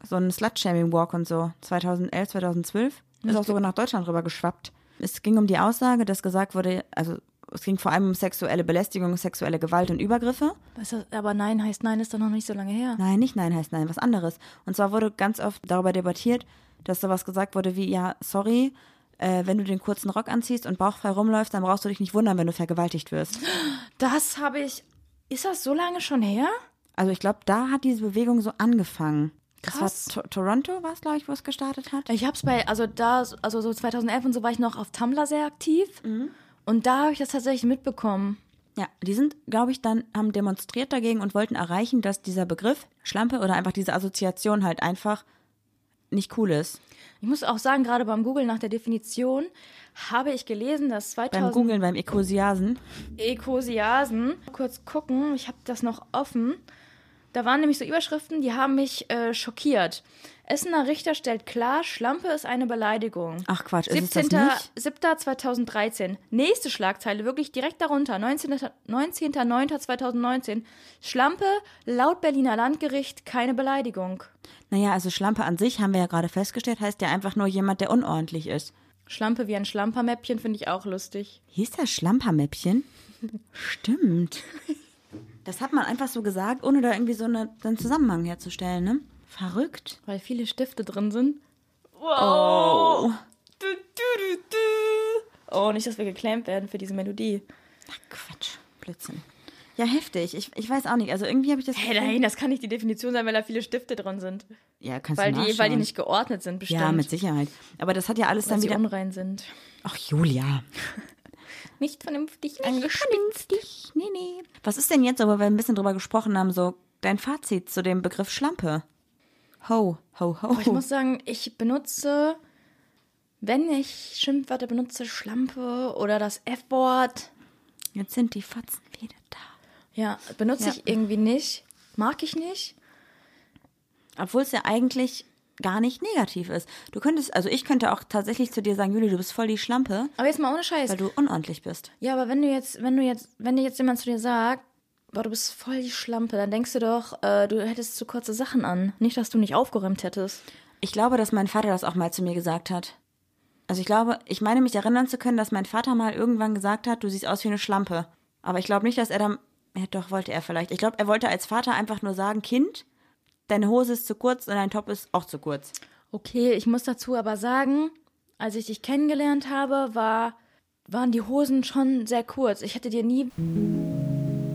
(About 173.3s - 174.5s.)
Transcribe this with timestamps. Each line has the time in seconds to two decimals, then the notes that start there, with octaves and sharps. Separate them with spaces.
173.38 E3
173.56 G#3
173.74 C#4
173.92 C#3
174.10 C#3
174.28 G#3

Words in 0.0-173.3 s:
so einen Slut-Shaming-Walk und so, 2011, 2012. Ist auch sogar nach Deutschland rüber geschwappt. Es ging um die Aussage, dass gesagt wurde, also es ging vor allem um sexuelle Belästigung, sexuelle Gewalt und Übergriffe. Du, aber Nein heißt Nein ist doch noch nicht so lange her. Nein, nicht Nein heißt Nein, was anderes. Und zwar wurde ganz oft darüber debattiert, dass sowas gesagt wurde wie, ja, sorry, äh, wenn du den kurzen Rock anziehst und bauchfrei rumläufst, dann brauchst du dich nicht wundern, wenn du vergewaltigt wirst. Das habe ich. Ist das so lange schon her? Also ich glaube, da hat diese Bewegung so angefangen. Krass. Das war to Toronto, war es, glaube ich, wo es gestartet hat. Ich hab's bei, also da, also so 2011 und so war ich noch auf Tumblr sehr aktiv. Und da habe ich das tatsächlich mitbekommen. Ja, die sind, glaube ich, dann haben demonstriert dagegen und wollten erreichen, dass dieser Begriff Schlampe oder einfach diese Assoziation halt einfach nicht cool ist. Ich muss auch sagen, gerade beim Google nach der Definition habe ich gelesen, dass Beim 2000 Googlen, beim Ekosiasen. Ekosiasen. Kurz gucken, ich habe das noch offen. Da waren nämlich so Überschriften, die haben mich äh, schockiert. Essener Richter stellt klar, Schlampe ist eine Beleidigung. Ach Quatsch, ist es das 17. nicht? 7. 2013. Nächste Schlagzeile, wirklich direkt darunter. 19. 19.09.2019. Schlampe, laut Berliner Landgericht, keine Beleidigung. Naja, also Schlampe an sich, haben wir ja gerade festgestellt, heißt ja einfach nur jemand, der unordentlich ist. Schlampe wie ein Schlampermäppchen finde ich auch lustig. Hieß das Schlampermäppchen? Stimmt. Das hat man einfach so gesagt, ohne da irgendwie so eine, einen Zusammenhang herzustellen, ne? Verrückt. Weil viele Stifte drin sind. Oh. Du, du, du, du. Oh, nicht, dass wir geclaimt werden für diese Melodie. Ach, Quatsch. Blödsinn. Ja, heftig. Ich, ich weiß auch nicht. Also irgendwie habe ich das Hey, nein, das kann nicht die Definition sein, weil da viele Stifte drin sind. Ja, kannst Weil du die, weil die nachschauen. nicht geordnet sind, bestimmt. Ja, mit Sicherheit. Aber das hat ja alles weil dann sie wieder. unrein sind. Ach, Julia. Nicht vernünftig angespitzt. Vernünftig. Nee, nee. Was ist denn jetzt, wo wir ein bisschen drüber gesprochen haben, so dein Fazit zu dem Begriff Schlampe? Ho, ho, ho. Aber ich muss sagen, ich benutze wenn ich Schimpfwörter benutze, Schlampe oder das F-Wort, Jetzt sind die Fotzen wieder da. ja, benutze Ja. ich irgendwie nicht. Mag ich nicht. Obwohl es ja eigentlich gar nicht negativ ist. Du könntest, also ich könnte auch tatsächlich zu dir sagen, Juli, du bist voll die Schlampe, Aber jetzt mal ohne Scheiß. weil du unordentlich bist. Ja, aber wenn du jetzt, wenn du jetzt, wenn dir jetzt jemand zu dir sagt, boah, du bist voll die Schlampe, dann denkst du doch, äh, du hättest zu kurze Sachen an. Nicht, dass du nicht aufgeräumt hättest. Ich glaube, dass mein Vater das auch mal zu mir gesagt hat. Also ich glaube, ich meine mich erinnern zu können, dass mein Vater mal irgendwann gesagt hat, du siehst aus wie eine Schlampe. Aber ich glaube nicht, dass er dann, ja doch, wollte er vielleicht. Ich glaube, er wollte als Vater einfach nur sagen, Kind, deine Hose ist zu kurz und dein Top ist auch zu kurz. Okay, ich muss dazu aber sagen, als ich dich kennengelernt habe, war, waren die Hosen schon sehr kurz. Ich hätte dir nie